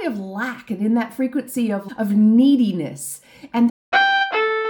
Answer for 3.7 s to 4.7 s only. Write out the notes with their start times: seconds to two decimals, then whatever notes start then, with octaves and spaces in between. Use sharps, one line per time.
3.93 G5
4.33 A4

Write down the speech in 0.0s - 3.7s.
of lack and in that frequency of, of neediness. And